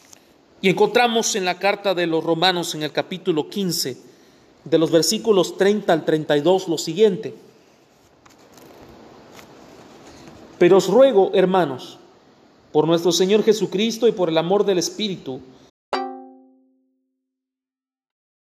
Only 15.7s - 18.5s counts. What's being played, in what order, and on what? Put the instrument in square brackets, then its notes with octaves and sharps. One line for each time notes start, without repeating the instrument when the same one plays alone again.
[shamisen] C4 F#4 G4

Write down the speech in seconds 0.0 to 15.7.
Y encontramos en la carta de los romanos en el capítulo 15, de los versículos 30 al 32, lo siguiente. Pero os ruego, hermanos, por nuestro Señor Jesucristo y por el amor del Espíritu,